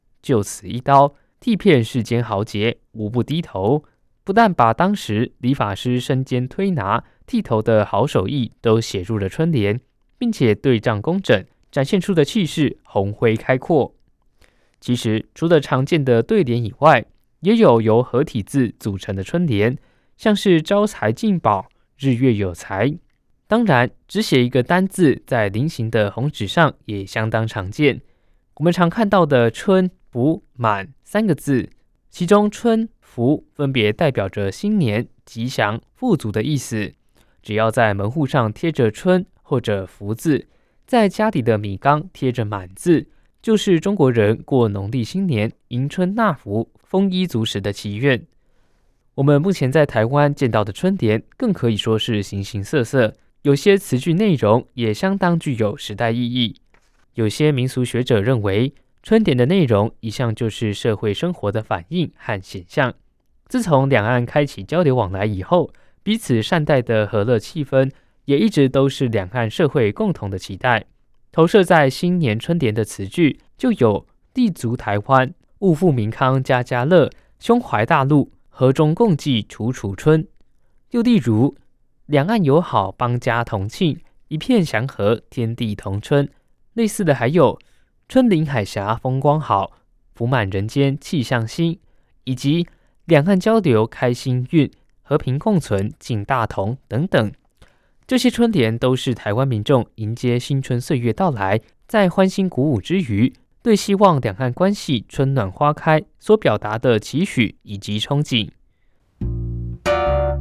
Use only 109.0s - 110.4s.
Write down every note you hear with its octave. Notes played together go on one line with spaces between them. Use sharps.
A#1
D#2 F#3 F4 D5
C#2